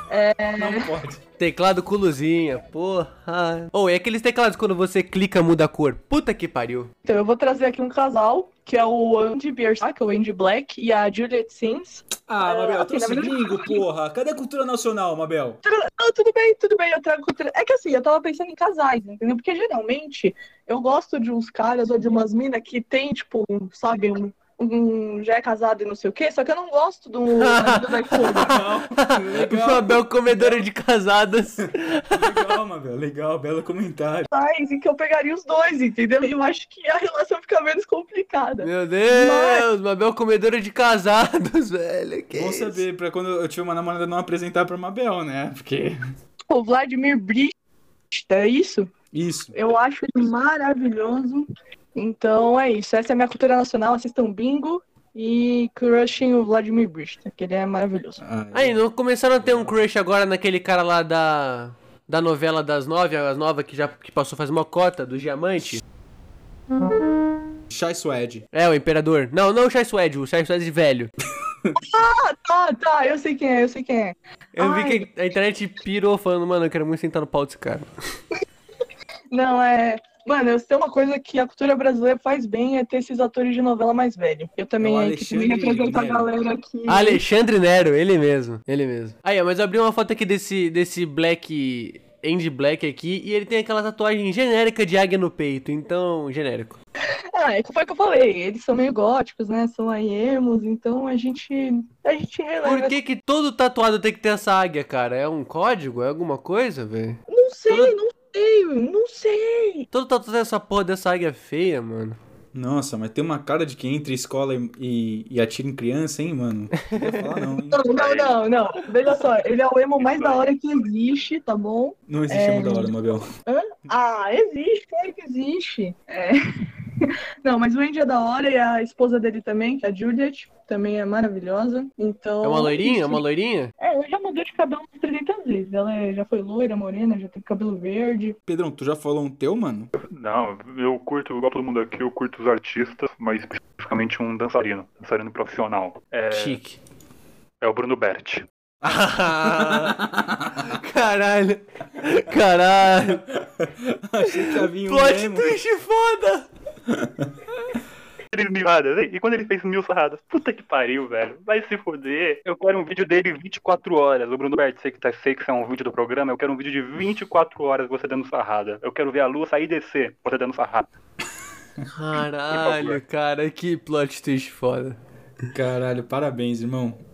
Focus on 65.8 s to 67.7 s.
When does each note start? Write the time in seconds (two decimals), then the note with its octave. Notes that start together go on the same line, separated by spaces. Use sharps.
66.70 C4
66.80 F#3
66.90 A4
67.00 D#4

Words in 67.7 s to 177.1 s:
Chai Suede. É, o Imperador. Não, não o Chai Suede, o Chai Suede velho. Ah, tá, eu sei quem é, eu sei quem é. Eu Ai. vi que a internet pirou falando, mano, eu quero muito sentar no pau desse cara. Não, é. Mano, eu sei uma coisa que a cultura brasileira faz bem é ter esses atores de novela mais velho. Eu também, É que represento a Nero. galera aqui. Alexandre Nero, ele mesmo, ele mesmo. Aí, ó, mas eu abri uma foto aqui desse, desse Black, Andy Black aqui, e ele tem aquela tatuagem genérica de águia no peito, então, genérico. Ah, é que foi o que eu falei. Eles são meio góticos, né? São aí emos, então a gente. A gente releva. Por que que todo tatuado tem que ter essa águia, cara? É um código? É alguma coisa, velho? Não sei, não sei, não sei. Todo tatuado tem essa porra dessa águia feia, mano. Nossa, mas tem uma cara de quem entra em escola e, e, e atira em criança, hein, mano? Não vou falar não, hein? Não, não, não, não. Veja só, ele é o emo mais da hora que existe, tá bom? Não existe É. é... da hora, Mabel. Ah, existe, claro que existe. É. Não, mas o Andy é da hora e a esposa dele também, que é a Juliet, também é maravilhosa. Então. É uma loirinha? É uma loirinha? É, ela já mudou de cabelo umas 300 vezes. Ela é- já foi loira, morena, já teve cabelo verde. Pedrão, tu já falou um teu, mano? Não, eu curto, igual todo mundo aqui, eu curto os artistas, mas especificamente um dançarino, dançarino profissional. É, Chique. é o Bruno Berti. Caralho. Caralho. Achei que havia um Plot twist foda. Três mil sarradas? E quando ele fez mil sarradas? Puta que pariu, velho. Vai se foder. Eu quero um vídeo dele 24 horas. O Bruno Berti, sei que, tá, sei que isso é um vídeo do programa. Eu quero um vídeo de 24 horas você dando sarrada. Eu quero ver a lua sair e descer, você dando sarrada. Caralho, cara, que plot twist foda. Caralho, parabéns, irmão.